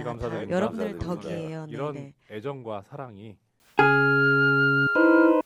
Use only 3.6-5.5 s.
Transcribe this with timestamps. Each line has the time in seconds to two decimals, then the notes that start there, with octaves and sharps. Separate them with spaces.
3.79 C#3 G#4 F6
4.95 D#4 E4 B4 C5